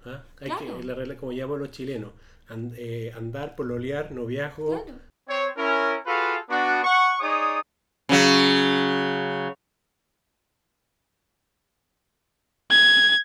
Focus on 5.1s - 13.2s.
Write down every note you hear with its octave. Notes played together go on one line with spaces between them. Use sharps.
C4 C#5
C#4 E4 A#4
F4 F#4 G#4 A4 B4 F5
B3 D4 F#4
F#5 C#6
D#4 G#4 C#5 D5 D#6
C#3 F#3
G#6